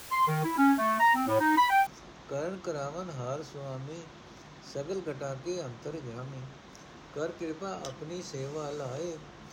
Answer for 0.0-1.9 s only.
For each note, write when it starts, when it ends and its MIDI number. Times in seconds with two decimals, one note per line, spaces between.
0.12 0.24 84
0.27 0.43 51
0.44 0.57 64
0.57 0.73 61
0.78 0.97 57
1.00 1.10 82
1.14 1.23 60
1.27 1.38 45
1.40 1.57 63
1.58 1.67 83
1.70 1.82 79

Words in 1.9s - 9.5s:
ਕਰਨ ਕਰਾਵਨ ਹਾਰ ਸੁਆਮੀ ਸਗਲ ਘਟਾ ਕੇ ਅੰਤਰ ਜਾਮੀ ਕਰ ਕਿਰਪਾ ਆਪਣੀ ਸੇਵਾ ਲਾਏ